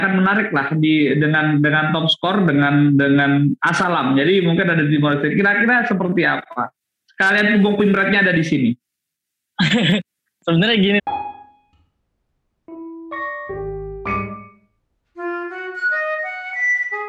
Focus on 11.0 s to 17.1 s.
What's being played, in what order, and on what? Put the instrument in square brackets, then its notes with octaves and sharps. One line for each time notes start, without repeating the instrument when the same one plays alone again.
[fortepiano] G#5
[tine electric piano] E4
D5 C#6 A#6
[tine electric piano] G#1 [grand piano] G4
[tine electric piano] G#2 G3 G#3 [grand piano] D6 C#7 D#7
[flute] F4
F#4
F#6
D#5
F#5
B6
G#4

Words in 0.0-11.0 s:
akan menarik lah di dengan dengan top skor dengan dengan Asalam. Jadi mungkin ada di Timor Leste. Kira-kira seperti apa? Kalian punggung pingratnya ada di sini. Sebenarnya gini